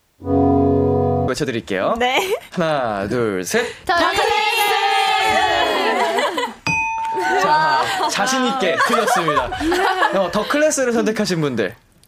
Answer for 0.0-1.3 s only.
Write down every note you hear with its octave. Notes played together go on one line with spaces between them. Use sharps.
F#2 C#3 B3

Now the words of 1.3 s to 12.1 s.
외쳐드릴게요. 네. 하나, 둘, 셋. 자, 자신 있게 틀렸습니다. 어, 더 클래스를 선택하신 분들.